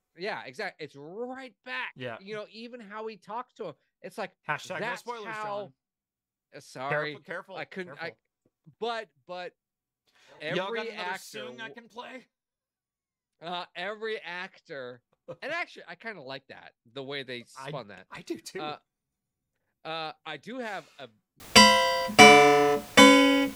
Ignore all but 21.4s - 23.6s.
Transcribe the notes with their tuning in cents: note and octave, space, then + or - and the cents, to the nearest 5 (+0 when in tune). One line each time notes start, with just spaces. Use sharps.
C5 +0 F5 -40 B5 +0
D3 -25 D4 +15 B5 +0
C#4 +5 B4 +35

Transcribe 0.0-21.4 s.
Yeah, exactly. It's right back. Yeah. You know, even how he talks to him. It's like Hashtag no spoilers, how- Jon. uh, sorry. Careful, careful. I couldn't I but but every actor song I can play? uh every actor and actually I kind of like that the way they I- spun that. I do too. Uh, Uh, I do have a